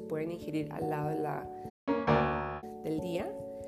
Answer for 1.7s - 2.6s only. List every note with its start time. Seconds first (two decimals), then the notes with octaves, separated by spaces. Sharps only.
1.88 A#3 C#4
2.07 D2 A#4 D5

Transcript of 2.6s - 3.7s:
del día,